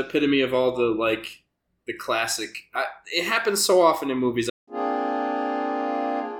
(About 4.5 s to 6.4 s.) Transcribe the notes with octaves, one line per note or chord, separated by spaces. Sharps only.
A#3 C4 D4 F4 G#4